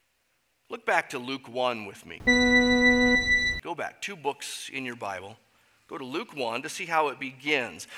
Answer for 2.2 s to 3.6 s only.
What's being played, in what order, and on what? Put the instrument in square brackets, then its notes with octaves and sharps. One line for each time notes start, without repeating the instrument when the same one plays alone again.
[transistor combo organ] B3 [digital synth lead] B6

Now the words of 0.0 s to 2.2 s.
Look back to Luke 1 with me.